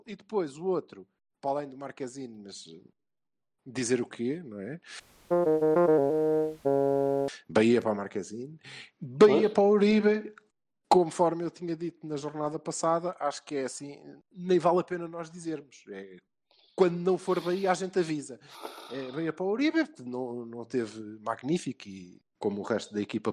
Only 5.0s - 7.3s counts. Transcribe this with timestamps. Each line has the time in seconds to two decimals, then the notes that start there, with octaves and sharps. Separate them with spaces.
5.30 F3
5.46 D#3
5.61 D#3
5.75 F3
5.87 D#3
5.98 C#3
6.10 D#3
6.65 C#3